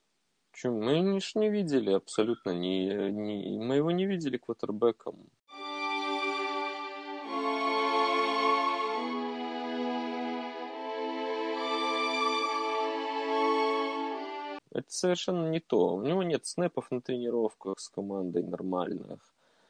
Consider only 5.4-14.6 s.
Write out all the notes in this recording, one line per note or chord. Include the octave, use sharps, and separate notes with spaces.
D4 G4 D6
A3 C#4 F4 A4 C#6
B3 E4 G#4
C4 E4 A4
D6
C#4 E4 A4
C#6
D4 G4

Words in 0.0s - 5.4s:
Чё, мы ж не видели абсолютно, ни, ни- мы его не видели квотербеком.